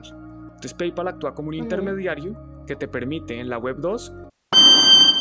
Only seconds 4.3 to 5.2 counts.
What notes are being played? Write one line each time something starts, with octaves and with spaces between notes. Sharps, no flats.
G6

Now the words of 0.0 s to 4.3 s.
Entonces PayPal actúa como un intermediario que te permite en la Web 2